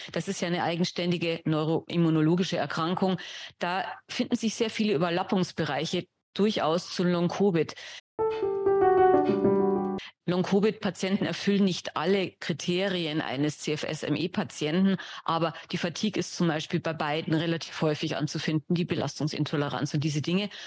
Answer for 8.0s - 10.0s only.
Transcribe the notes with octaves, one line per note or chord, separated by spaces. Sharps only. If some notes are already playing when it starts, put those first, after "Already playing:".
A4
G4
G4
F#4
F#4
D4
G3
G3
F#4
G4